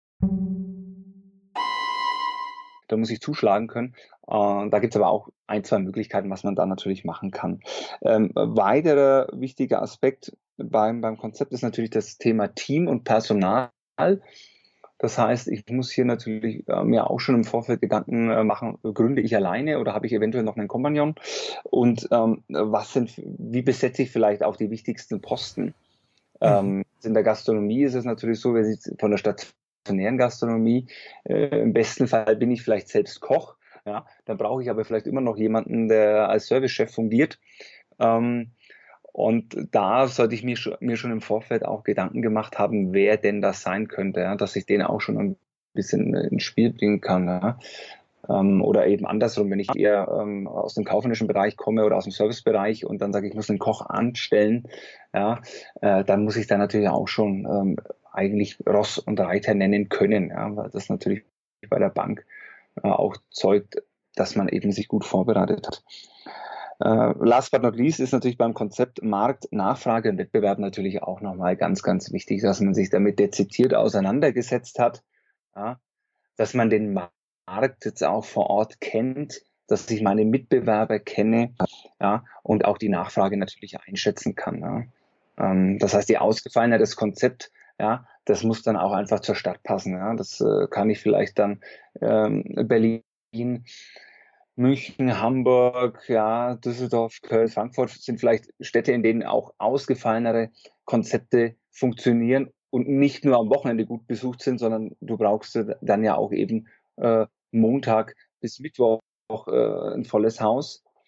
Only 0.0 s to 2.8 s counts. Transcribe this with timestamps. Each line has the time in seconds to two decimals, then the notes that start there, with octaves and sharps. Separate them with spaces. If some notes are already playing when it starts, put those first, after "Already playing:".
0.22 F#3 G3
1.56 B5 C6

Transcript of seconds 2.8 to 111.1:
da muss ich zuschlagen können. Äh, da gibt es aber auch ein, zwei Möglichkeiten, was man da natürlich machen kann. Ähm, weiterer wichtiger Aspekt beim, beim Konzept ist natürlich das Thema Team und Personal. Das heißt, ich muss hier natürlich äh, mir auch schon im Vorfeld Gedanken äh, machen, gründe ich alleine oder habe ich eventuell noch einen Kompagnon? Und ähm, was sind, wie besetze ich vielleicht auch die wichtigsten Posten? Ähm, in der Gastronomie ist es natürlich so, wir sind von der stationären Gastronomie, äh, im besten Fall bin ich vielleicht selbst Koch, ja, dann brauche ich aber vielleicht immer noch jemanden, der als Servicechef fungiert. Ähm, und da sollte ich mir schon, mir schon im Vorfeld auch Gedanken gemacht haben, wer denn das sein könnte, ja, dass ich den auch schon ein bisschen ins Spiel bringen kann. Ja. Ähm, oder eben andersrum, wenn ich eher ähm, aus dem kaufmännischen Bereich komme oder aus dem Servicebereich und dann sage ich, muss einen Koch anstellen, ja, äh, dann muss ich da natürlich auch schon ähm, eigentlich Ross und Reiter nennen können, ja, weil das natürlich bei der Bank äh, auch zeugt, dass man eben sich gut vorbereitet hat. Uh, last but not least ist natürlich beim Konzept Markt, Nachfrage und Wettbewerb natürlich auch nochmal ganz, ganz wichtig, dass man sich damit dezidiert auseinandergesetzt hat, ja, dass man den Markt jetzt auch vor Ort kennt, dass ich meine Mitbewerber kenne ja, und auch die Nachfrage natürlich einschätzen kann. Ja. Ähm, das heißt, die Ausgefallenheit des Konzept, ja, das muss dann auch einfach zur Stadt passen. Ja. Das äh, kann ich vielleicht dann ähm, Berlin, München, Hamburg, ja, Düsseldorf, Köln, Frankfurt sind vielleicht Städte, in denen auch ausgefallenere Konzepte funktionieren und nicht nur am Wochenende gut besucht sind, sondern du brauchst dann ja auch eben äh, Montag bis Mittwoch äh, ein volles Haus.